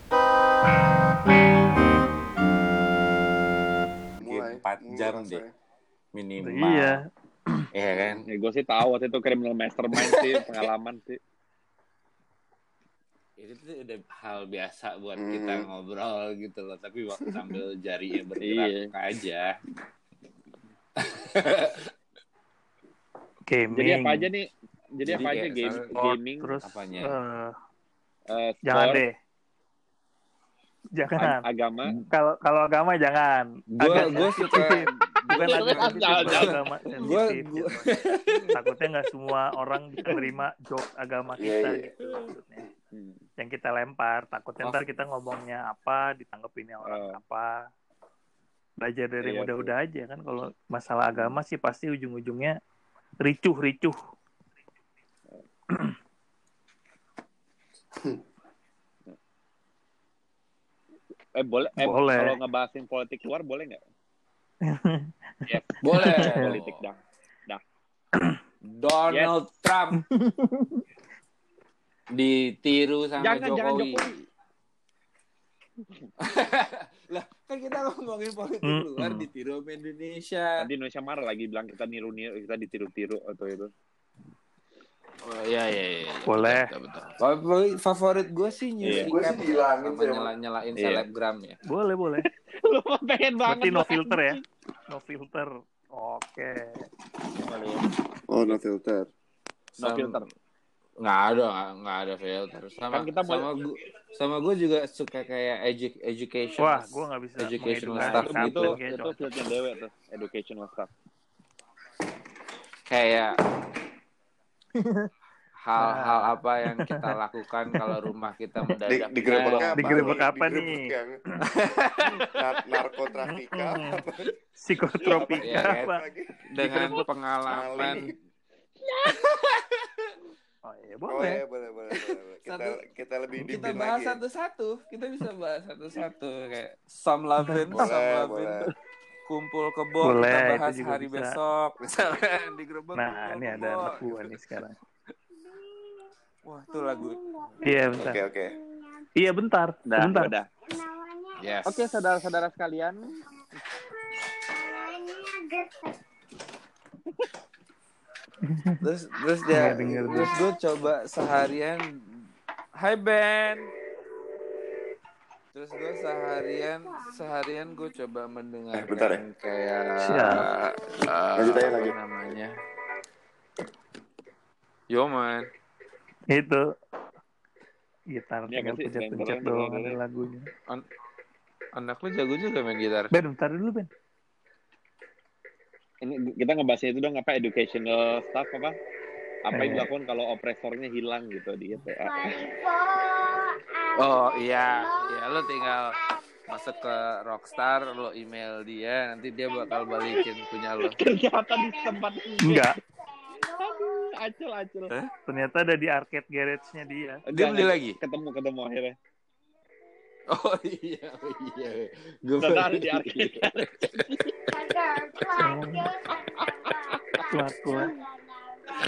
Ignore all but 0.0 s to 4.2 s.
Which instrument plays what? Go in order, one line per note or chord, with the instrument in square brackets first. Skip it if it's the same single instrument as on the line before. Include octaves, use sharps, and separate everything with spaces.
[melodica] C4 D#4 [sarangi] B4
[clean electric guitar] C2 F2 D#3
[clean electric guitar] G2 D#3 B3 [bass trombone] G3 [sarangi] C#4
[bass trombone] D#2 [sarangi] C4 [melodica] C5 D#5 C6
[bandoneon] F2 F5 [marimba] F#3 D4